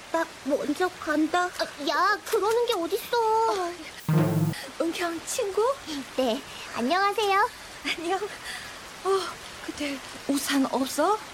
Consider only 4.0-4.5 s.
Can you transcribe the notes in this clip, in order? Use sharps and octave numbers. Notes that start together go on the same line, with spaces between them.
A2 D#3 F3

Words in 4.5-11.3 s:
은경 친구? 네, 안녕하세요. 안녕. 어, 근데 우산 없어?